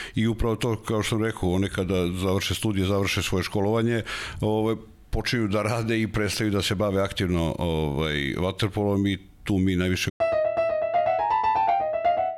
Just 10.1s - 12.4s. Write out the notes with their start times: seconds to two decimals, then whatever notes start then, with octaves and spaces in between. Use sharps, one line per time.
10.20 E5
10.32 D#5
10.44 E5
10.57 E5
10.69 D#5
10.82 E5
10.94 D#5 F5
11.06 E5 F#5
11.19 G#5 A#5
11.30 A5 B5
11.43 A5 B5
11.55 G5 A5
11.67 F5 G5
11.80 D#5
11.93 E5
12.05 D#5 F5
12.17 E5 F#5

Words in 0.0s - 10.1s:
i upravo to, kao što sam rekao, one kada završe studije, završe svoje školovanje, ove, počinju da rade i prestaju da se bave aktivno ovaj, waterpolom i tu mi najviše